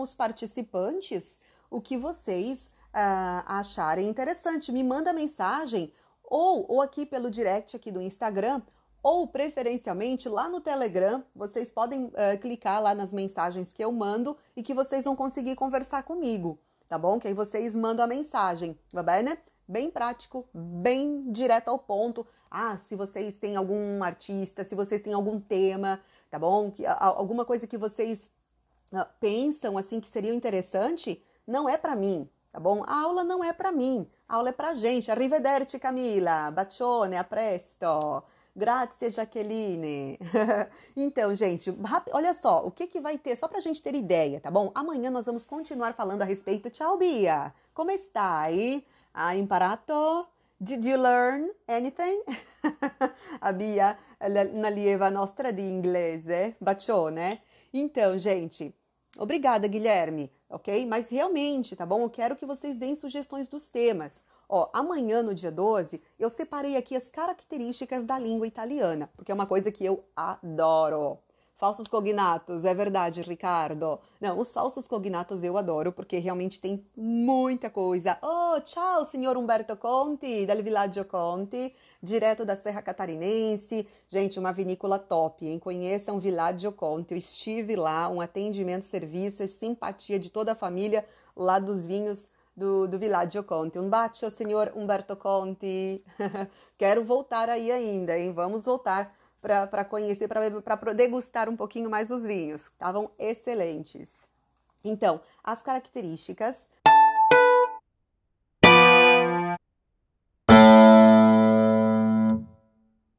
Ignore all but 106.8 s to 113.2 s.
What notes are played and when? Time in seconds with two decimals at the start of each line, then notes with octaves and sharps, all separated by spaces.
106.86 A5
107.31 B4
108.64 F3 B3 B4 B5 D6
110.49 A2 A3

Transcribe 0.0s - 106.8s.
os participantes, o que vocês uh, acharem interessante. Me manda mensagem ou, ou aqui pelo direct aqui do Instagram ou preferencialmente lá no Telegram, vocês podem uh, clicar lá nas mensagens que eu mando e que vocês vão conseguir conversar comigo, tá bom? Que aí vocês mandam a mensagem, va bene? bem prático, bem direto ao ponto. Ah, se vocês têm algum artista, se vocês têm algum tema, tá bom? Que, alguma coisa que vocês uh, pensam assim que seria interessante, não é para mim, tá bom? A aula não é para mim, a aula é pra gente. Arrivederci Camila, bacione, a presto. Grazie, Jaqueline. então, gente, olha só, o que, que vai ter, só pra gente ter ideia, tá bom? Amanhã nós vamos continuar falando a respeito. Tchau, Bia. Como está aí? Hai imparato? Did you learn anything? a Bia, una lieva nostra di inglese. Bacione. Então, gente, obrigada, Guilherme, ok? Mas realmente, tá bom? Eu quero que vocês deem sugestões dos temas. Ó, amanhã, no dia 12, eu separei aqui as características da língua italiana, porque é uma coisa que eu adoro. Falsos cognatos, é verdade, Ricardo. Não, os falsos cognatos eu adoro porque realmente tem muita coisa. Oh, ciao, senhor Umberto Conti, del Villaggio Conti, direto da Serra Catarinense. Gente, uma vinícola top, hein? Conheçam Villaggio Conti. Eu estive lá, um atendimento, serviço, simpatia de toda a família lá dos vinhos do, do Villaggio Conti. Um bacio, senhor Umberto Conti. Quero voltar aí ainda, hein? Vamos voltar para conhecer, para degustar um pouquinho mais os vinhos. Estavam excelentes. Então, as características.